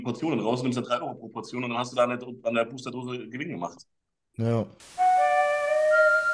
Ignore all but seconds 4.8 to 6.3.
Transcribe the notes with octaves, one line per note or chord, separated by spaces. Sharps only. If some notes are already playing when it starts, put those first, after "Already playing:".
F#5
D5
D#5
F6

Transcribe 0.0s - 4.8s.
Portionen raus, nimmst da drei Euro pro Portion und dann hast du da eine, an der Boosterdose Gewinn gemacht. Ja.